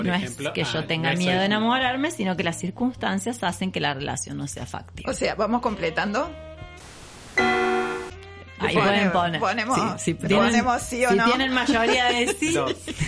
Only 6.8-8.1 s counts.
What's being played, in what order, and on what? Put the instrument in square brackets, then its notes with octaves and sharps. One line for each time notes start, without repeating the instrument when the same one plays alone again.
[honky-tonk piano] D#2 B6 [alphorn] F#4